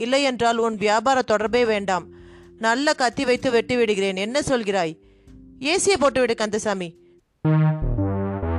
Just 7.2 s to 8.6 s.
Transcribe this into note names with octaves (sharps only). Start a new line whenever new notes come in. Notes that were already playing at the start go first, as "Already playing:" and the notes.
D#3
D#1
G2
E2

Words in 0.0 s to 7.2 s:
இல்லை என்றால் உன் வியாபார தொடர்பே வேண்டாம். நல்ல கத்தி வைத்து வெட்டி விடுகிறேன். என்ன சொல்கிறாய்? ஏசியை போட்டுவிடு கந்தசாமி.